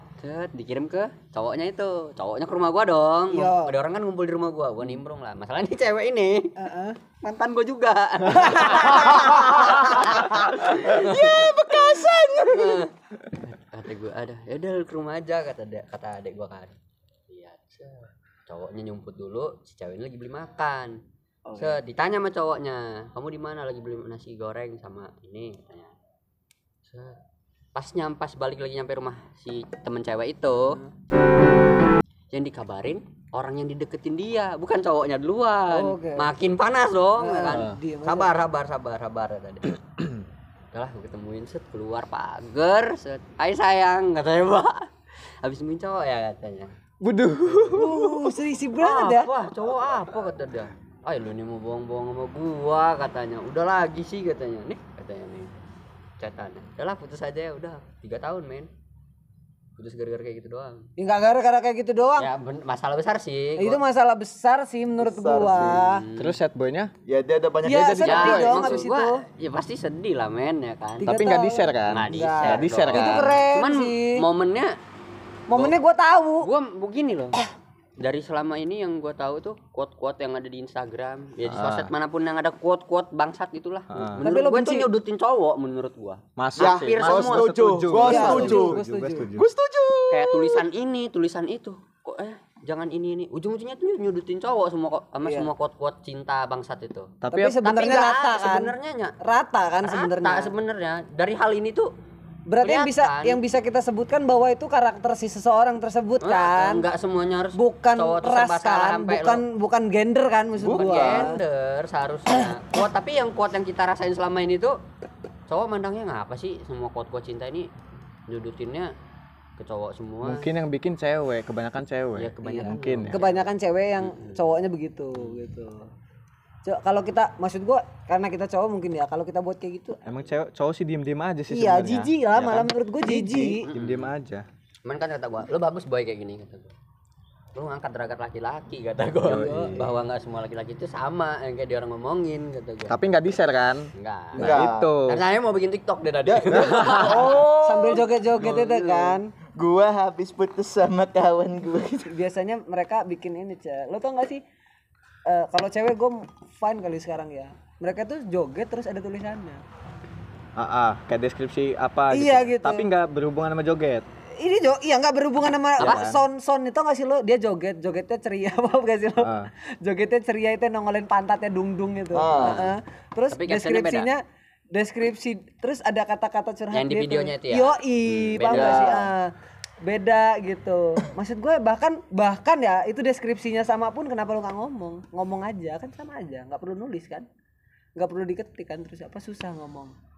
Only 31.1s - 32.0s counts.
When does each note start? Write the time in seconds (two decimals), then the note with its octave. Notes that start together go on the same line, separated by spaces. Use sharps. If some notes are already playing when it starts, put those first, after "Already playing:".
Already playing: D3 G3 C4 F#4
31.38 D3 G3 C4 F#4
31.79 E3 A3 E4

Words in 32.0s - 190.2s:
yang dikabarin orang yang dideketin dia bukan cowoknya duluan. Oke. makin panas dong ya kan? diem aja. sabar sabar sabar sabar dia. Udahlah gue ketemuin set keluar pagar set. Hai sayang katanya pak. Habis cowok ya katanya Buduh. Uh, serisi banget ya. apa cowok apa kata dia ayo lu nih mau bohong-bohong sama gua katanya udah lagi sih katanya nih katanya nih catatannya udahlah putus aja ya udah tiga tahun men putus gara-gara kayak gitu doang Ya enggak gara-gara kayak gitu doang. ya ben- masalah besar sih Itu gua- masalah besar sih menurut Besar gua. Terus set boynya Ya dia ada banyak Ya, sedih boy. dong gua, itu. ya pasti sedih lah men ya kan Tiga tapi nggak tahun. di share kan? Nggak di-share Nggak di-share dong. kan? Itu keren cuman sih. momennya Momennya gua tahu. gua begini loh dari selama ini yang gua tahu tuh quote-quote yang ada di Instagram ya di Ah. sosmed mana pun yang ada quote-quote bangsat itulah Ah. Tapi menurut lo gua itu benci. nyudutin cowok menurut gua Masuk Ya, hampir semua gua setuju. Gua Iya, setuju. Gue setuju. kayak tulisan ini tulisan itu kok eh jangan ini ini ujung-ujungnya tuh nyudutin cowok semua kok sama Iya. semua quote-quote cinta bangsat itu Tapi, Tapi sebenarnya nggak, rata kan. sebenarnya nya Rata kan rata sebenarnya. sebenarnya dari hal ini tuh Berarti yang bisa yang bisa kita sebutkan bahwa itu karakter si seseorang tersebut eh, kan. nggak semuanya harus bukan ras kan, sampai bukan bukan gender kan maksud bukan gua. gender seharusnya quote tapi yang quote yang kita rasain selama ini tuh cowok mandangnya ngapa sih semua quote-quote cinta ini nyudutinnya ke cowok semua mungkin yang bikin cewek, kebanyakan cewek. ya kebanyakan mungkin ya. Kebanyakan cewek yang cowoknya begitu gitu. Co- kalau kita maksud gua karena kita cowok mungkin ya kalau kita buat kayak gitu Emang cewek cowok sih diem-diem aja sih iya sebenarnya. jijik lah Ya malah kan? menurut gua jijik. Diem-diem aja. Cuman kan kata gua, lu bagus boy kayak gini kata gua. Lu ngangkat derajat laki-laki kata gua. Bahwa nggak semua laki-laki itu sama yang kayak dia orang ngomongin kata gua. Tapi nggak di-share kan? Enggak. Nah, Enggak. itu. Saya mau bikin TikTok deh tadi. oh Sambil joget-joget itu kan. gua habis putus sama kawan gua Biasanya mereka bikin ini, Cek. Lo tau gak sih eh, kalau cewek gue fine kali sekarang ya. Mereka tuh joget terus ada tulisannya. Ah, ah, kayak deskripsi apa Iya, gitu. Tapi nggak berhubungan sama joget. Ini jo iya nggak berhubungan sama apa kan? sound sound itu nggak sih lo dia joget jogetnya ceria apa gak sih lo Ah. jogetnya ceria itu nongolin pantatnya dung dung gitu Ah. Heeh. terus Tapi deskripsinya deskripsi terus ada kata-kata curhat Yang di gitu. videonya itu ya? Yoi, Hmm, paham beda. gak sih? Ah, beda gitu. Maksud gue bahkan bahkan ya itu deskripsinya sama pun kenapa lu nggak ngomong? Ngomong aja kan sama aja, nggak perlu nulis kan? Nggak perlu diketik kan terus apa susah ngomong.